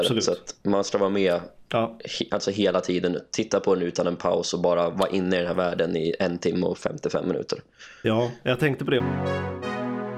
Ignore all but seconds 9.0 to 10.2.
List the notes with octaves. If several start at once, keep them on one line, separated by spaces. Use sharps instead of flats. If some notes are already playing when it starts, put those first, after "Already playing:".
Already playing: F#2 C#3 F#3 B3
C#5
B2 G#3 B3 D#5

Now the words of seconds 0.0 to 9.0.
Absolut. Så att man ska vara med Ja, he- alltså hela tiden. Titta på den utan en paus och bara vara inne i den här världen i en timme och 55 minuter. ja, jag tänkte på det.